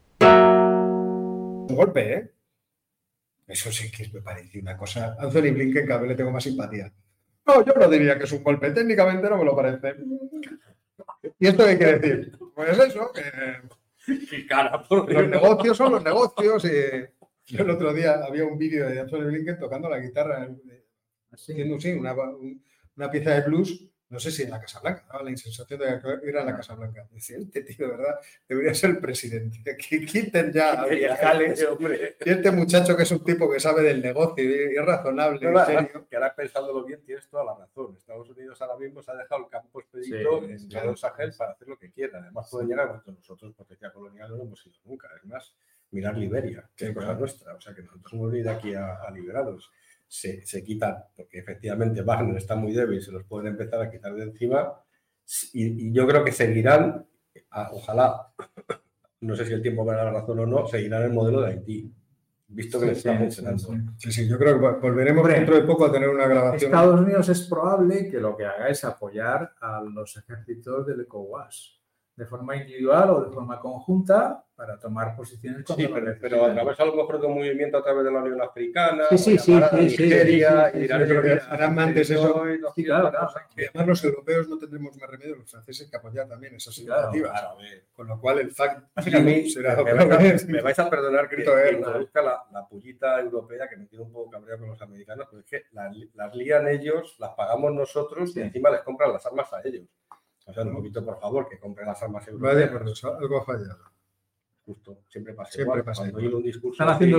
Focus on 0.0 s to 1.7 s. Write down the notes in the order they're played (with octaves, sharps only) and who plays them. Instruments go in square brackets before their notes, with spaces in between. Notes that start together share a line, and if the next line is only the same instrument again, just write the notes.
[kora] F#3 A#3 F#4 E5